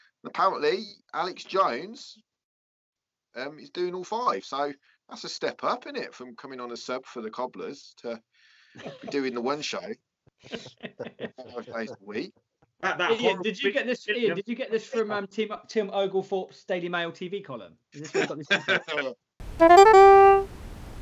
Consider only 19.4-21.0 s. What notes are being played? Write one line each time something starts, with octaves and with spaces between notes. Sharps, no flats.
E4
F4
G4
A4
G4